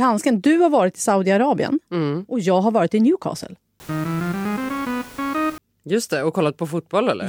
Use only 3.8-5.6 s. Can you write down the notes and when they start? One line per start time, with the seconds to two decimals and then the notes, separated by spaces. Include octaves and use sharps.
3.89 D#3
4.05 E3
4.21 F3
4.34 G3
4.45 G#3
4.58 C4
4.70 C#4
4.87 B3
5.18 C#4
5.35 D#4